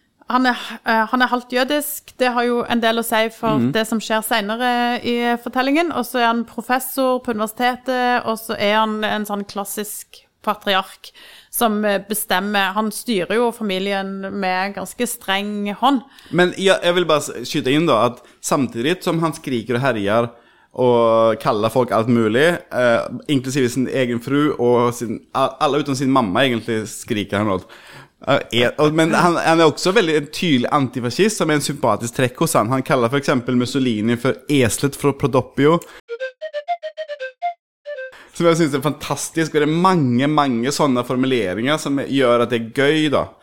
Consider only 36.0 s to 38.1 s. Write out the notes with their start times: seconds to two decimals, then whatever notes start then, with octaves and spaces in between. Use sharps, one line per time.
36.09 A#4
36.19 C5
36.41 D#5
36.53 D5
36.68 F5
36.82 D#5
36.97 D#5
37.08 D5
37.19 C5
37.42 F5
37.86 D5
37.96 C5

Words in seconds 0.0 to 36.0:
han er, han er halvt jødisk, det har jo en del å si for det som skjer senere i fortellingen. Og så er han professor på universitetet, og så er han en sånn klassisk patriark som eh, bestemmer Han styrer jo familien med ganske streng hånd. Men jeg, jeg vil bare skyte inn da, at samtidig som han skriker og herjer og kaller folk alt mulig, eh, inklusive sin egen fru og sin, alle utenom sin mamma, egentlig, skriker han åt. Eh, Men han, han er også veldig tydelig antifascist, som er en sympatisk trekk hos han. Han kaller f.eks. Mussolini for 'eslet fra Prodoppio',